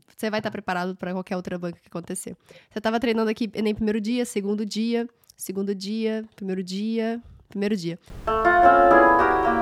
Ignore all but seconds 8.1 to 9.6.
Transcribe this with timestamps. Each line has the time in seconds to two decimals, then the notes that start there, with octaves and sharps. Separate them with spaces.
8.27 A3
8.45 F4 F#5
8.62 C4 C#4 F4 C#5
8.91 B3 E4 G#4 D5
9.19 F#4 G4 A#4
9.43 A#3 G5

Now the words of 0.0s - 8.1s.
Você vai estar preparado para qualquer outra banca que acontecer. Você estava treinando aqui Enem primeiro dia, segundo dia, segundo dia, primeiro dia, primeiro dia.